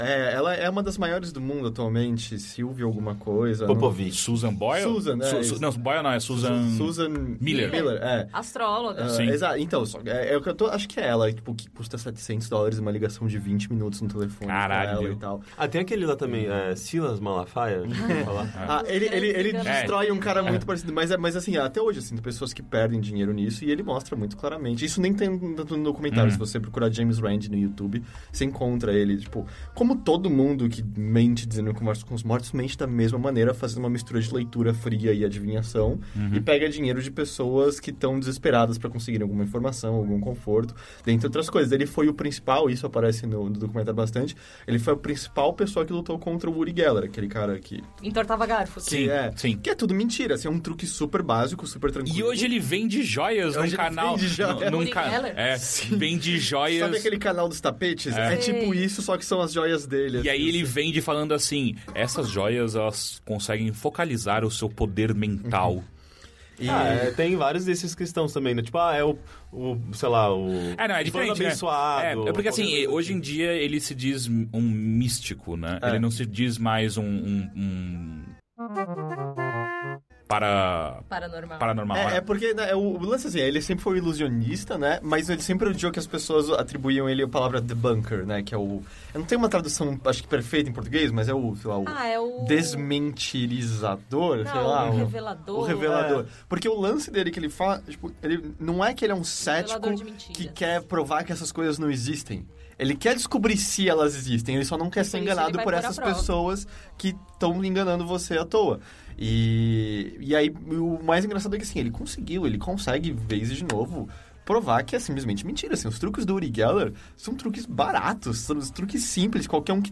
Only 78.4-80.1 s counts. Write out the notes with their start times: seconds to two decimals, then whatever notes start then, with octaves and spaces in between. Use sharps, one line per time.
78.59 A#3
78.68 G#3
78.75 G3 G4
78.86 F3
78.95 D#3 G4
79.09 F4
79.15 C#3 G4
79.36 C3 F4
79.51 A#2
79.83 C#3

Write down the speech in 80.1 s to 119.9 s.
para Paranormal. paranormal. É, né? é porque né, o, o lance assim, ele sempre foi ilusionista, né? Mas ele sempre odiou que as pessoas atribuíam ele a palavra debunker, né? Que é o. Eu não tenho uma tradução, acho que perfeita em português, mas é o, sei lá, o. Ah, é o... Desmentirizador, sei Não, lá. o um- revelador. O revelador. Porque o lance dele que ele fala, tipo, ele não é que ele é um cético que quer provar que essas coisas não existem. Ele quer descobrir se elas existem, ele só não quer ser enganado por essas pessoas que estão enganando você à toa. E, e aí, o mais engraçado é que assim, ele conseguiu, ele consegue, vez de novo, provar que é simplesmente mentira. Assim, os truques do Uri Geller são truques baratos, são truques simples, qualquer um que